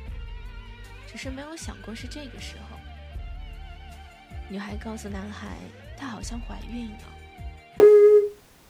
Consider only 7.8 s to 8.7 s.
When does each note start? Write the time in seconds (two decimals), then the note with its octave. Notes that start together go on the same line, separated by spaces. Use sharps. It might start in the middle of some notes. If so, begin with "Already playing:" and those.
Already playing: G#4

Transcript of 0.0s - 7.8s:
只是没有想过是这个时候。女孩告诉男孩，她好像怀孕了，